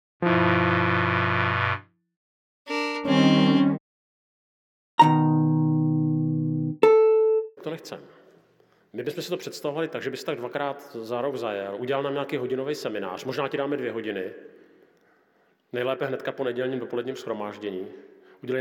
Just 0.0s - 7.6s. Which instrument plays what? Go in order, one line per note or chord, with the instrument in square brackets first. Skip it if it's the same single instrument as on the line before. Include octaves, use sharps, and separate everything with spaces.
[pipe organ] G2 B2 [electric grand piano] F3 E4
[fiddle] D4 A#4
[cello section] D#3 G3 [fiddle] C4 [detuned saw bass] C#4
[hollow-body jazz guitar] B2 D#3 A#5
A4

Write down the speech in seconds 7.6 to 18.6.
tak to nechcem. My bychom si to představovali tak, že bys tak dvakrát za rok zajel, udělal nám nějaký hodinový seminář, možná ti dáme dvě hodiny, nejlépe hnedka po nedělním dopoledním schromáždění, udělali